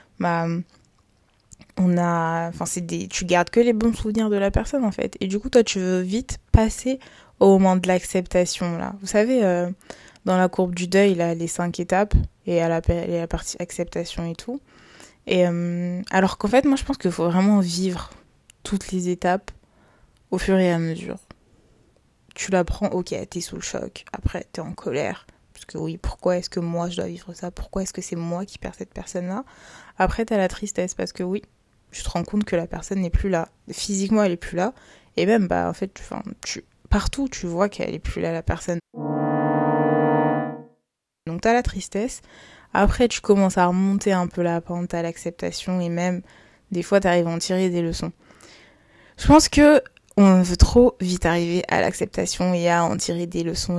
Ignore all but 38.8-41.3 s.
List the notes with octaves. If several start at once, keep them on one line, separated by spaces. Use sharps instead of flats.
D3 D#3 A#3 B3 C#4 A#4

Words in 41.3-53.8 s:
Donc, t'as la tristesse. Après, tu commences à remonter un peu la pente à l'acceptation et même, des fois, t'arrives à en tirer des leçons. Je pense que on veut trop vite arriver à l'acceptation et à en tirer des leçons.